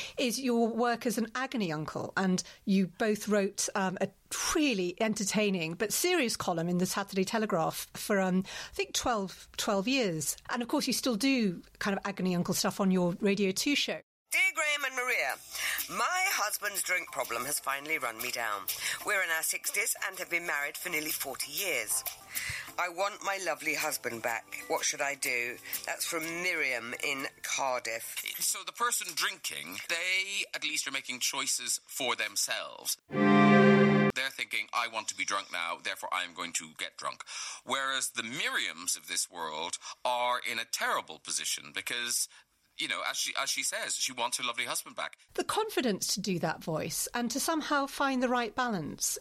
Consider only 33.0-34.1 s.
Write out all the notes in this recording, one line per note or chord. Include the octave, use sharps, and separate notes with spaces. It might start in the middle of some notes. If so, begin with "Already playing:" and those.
D3 G#3 F4 G4 C5